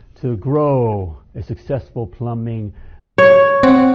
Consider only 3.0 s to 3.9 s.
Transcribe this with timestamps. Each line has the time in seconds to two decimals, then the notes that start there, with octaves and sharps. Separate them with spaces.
3.18 C#5
3.63 C4 F#5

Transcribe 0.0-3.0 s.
to grow a successful plumbing